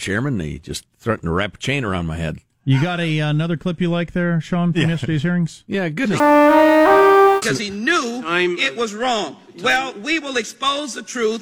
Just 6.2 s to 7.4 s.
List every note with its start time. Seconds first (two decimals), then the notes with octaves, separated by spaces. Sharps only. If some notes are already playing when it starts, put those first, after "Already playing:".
Already playing: D4
6.49 D#4
6.86 G4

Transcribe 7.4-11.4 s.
Because he knew it was wrong. Well, we will expose the truth.